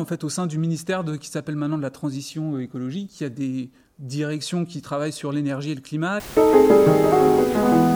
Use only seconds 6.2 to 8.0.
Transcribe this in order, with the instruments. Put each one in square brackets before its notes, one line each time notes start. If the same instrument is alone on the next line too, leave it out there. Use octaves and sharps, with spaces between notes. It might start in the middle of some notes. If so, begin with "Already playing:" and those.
[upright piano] D#4 [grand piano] A4
[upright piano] C4 [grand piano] G#4
[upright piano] G3 [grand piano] G#4
[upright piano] D#3
D#4
[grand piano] F#4
[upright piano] C4
B3
G#3
[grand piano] B3
[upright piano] E3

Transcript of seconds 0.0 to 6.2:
En fait, au sein du ministère qui s'appelle maintenant de la transition euh, écologique, il y a des directions qui travaillent sur l'énergie et le climat.